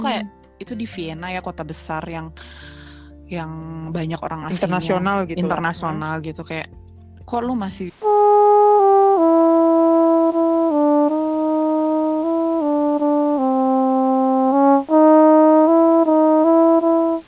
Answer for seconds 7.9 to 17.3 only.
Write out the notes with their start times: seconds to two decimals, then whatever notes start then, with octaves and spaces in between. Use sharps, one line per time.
8.04 G#4
8.79 G4
9.18 E4
10.33 E4
10.71 D4
11.10 D#4
12.24 E4
12.62 D4
12.99 D4
13.38 C4
14.52 C#4
14.91 D#4
15.68 E4
16.06 D#4
16.44 E4
16.82 E4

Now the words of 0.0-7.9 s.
kayak itu di Vienna ya kota besar yang yang banyak orang asing internasional gitu. internasional gitu kayak kok lu masih